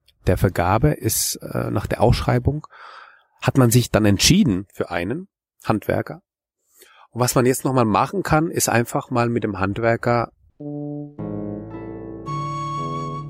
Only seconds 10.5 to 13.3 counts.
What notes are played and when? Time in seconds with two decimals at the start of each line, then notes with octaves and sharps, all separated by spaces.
10.60 D3
11.18 A1 G#2
11.70 C2 E4 A4
12.26 D3 C#6
12.78 E2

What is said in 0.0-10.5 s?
der Vergabe ist äh, nach der Ausschreibung, hat man sich dann entschieden für einen Handwerker. Und was man jetzt nochmal machen kann, ist einfach mal mit dem Handwerker